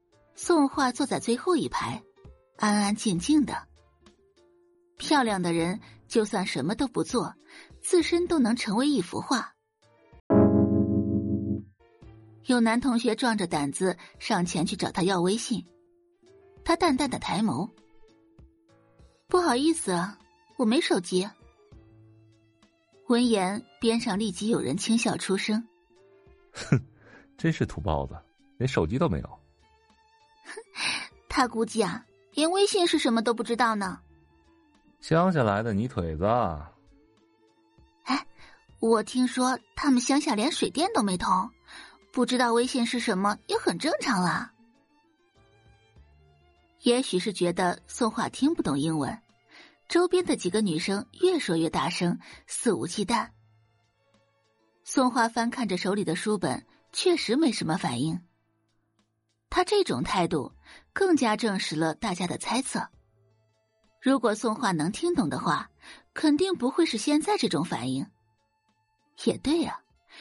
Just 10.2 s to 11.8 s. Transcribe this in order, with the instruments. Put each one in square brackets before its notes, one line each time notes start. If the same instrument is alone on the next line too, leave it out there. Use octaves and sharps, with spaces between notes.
[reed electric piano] F#2 A#2 G3 G#3 C#4 E4